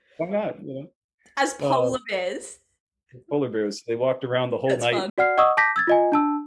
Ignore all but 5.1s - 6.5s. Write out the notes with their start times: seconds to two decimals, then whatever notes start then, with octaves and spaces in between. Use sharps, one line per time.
5.18 F#4 D5 F#5 F6 C7
5.38 D#5 F#5 C#6 D#6 E6
5.57 A5 D6 G6 A#6 B6
5.76 E6 G#6 A6
5.87 F4 D#5 G#5
6.12 D4 A5 E6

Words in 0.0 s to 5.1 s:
Why not? You know, As polar bears. polar bears. They walked around the whole That's night fun.